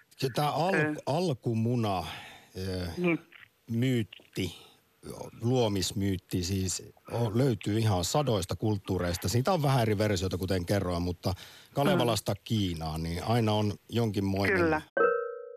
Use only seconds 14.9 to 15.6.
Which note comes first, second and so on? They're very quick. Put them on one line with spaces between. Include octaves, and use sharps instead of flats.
C#5 A#4 B4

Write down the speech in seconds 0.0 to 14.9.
Se tämä al, alkumuna, Niin, myytti, luomismyytti siis o, löytyy ihan sadoista kulttuureista. Siitä on vähän eri versioita, kuten kerroin, mutta Kalevalasta Kiinaan, niin aina on jonkinmoinen Kyllä.